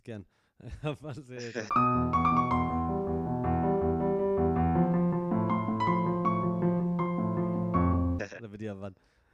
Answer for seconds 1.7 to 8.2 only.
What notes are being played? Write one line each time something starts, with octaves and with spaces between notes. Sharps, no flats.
D6
B2 D#6
E2
E2 C#6
D6
B2 C#6
E2 C6
E2
G3
E2
B2
E2
G3
E2
G3
G3
E2
E2
F3
F3
F3
A2
A2 C6
A2
B5
F3 C6
F3
A2 C#6
F3
F3
F3
F3 C6
A2
F3
A2
F2 C#6
F2